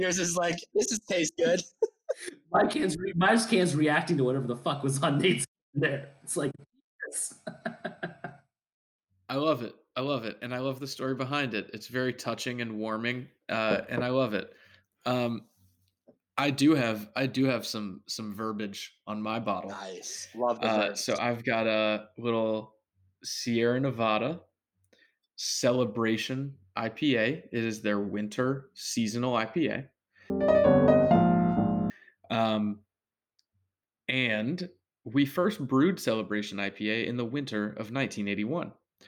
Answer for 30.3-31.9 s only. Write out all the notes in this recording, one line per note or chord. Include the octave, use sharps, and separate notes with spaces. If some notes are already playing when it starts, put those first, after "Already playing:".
Already playing: F2 G3
D5
D#5
D5
G1 F2 D3 G3 B3 C#5
D#5
A#1 G#2 F3 F5
A#1 G#2 F3